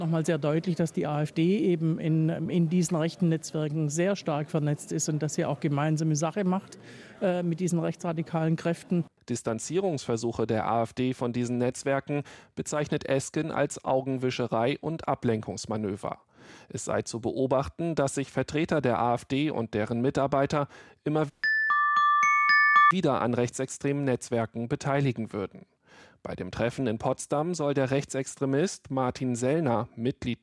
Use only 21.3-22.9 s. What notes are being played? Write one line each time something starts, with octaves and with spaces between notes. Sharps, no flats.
A6
D6
D6
C#7
A6
D6